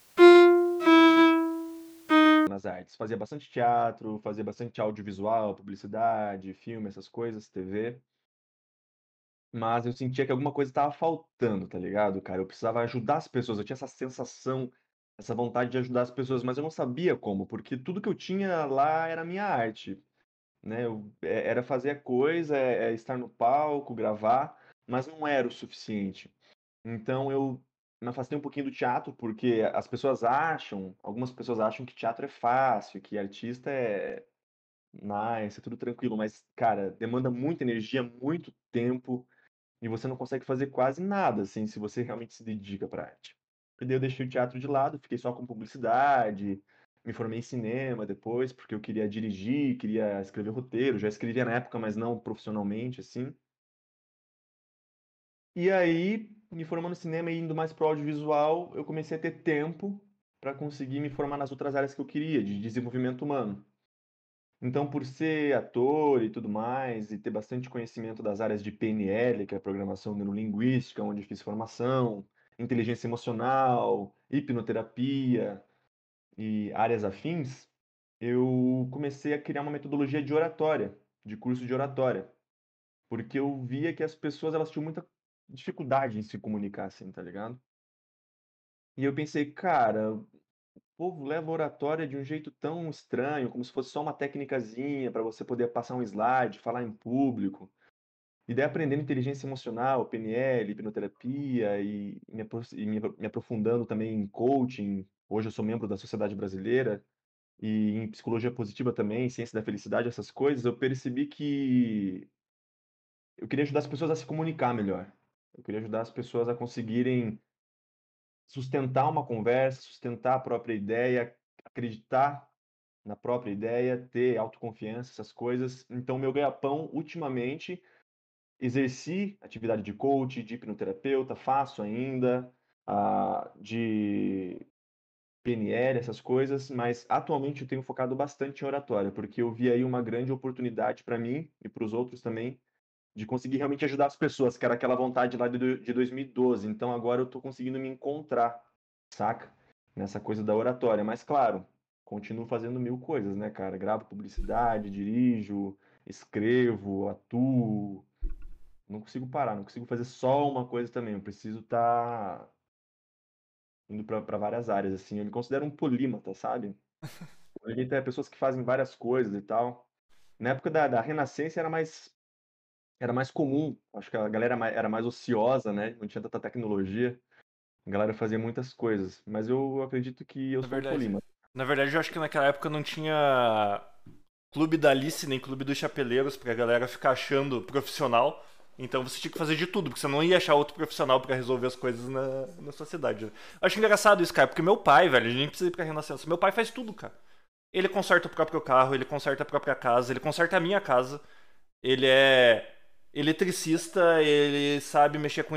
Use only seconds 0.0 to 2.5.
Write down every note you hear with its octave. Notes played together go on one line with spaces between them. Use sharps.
F4
E4
D#4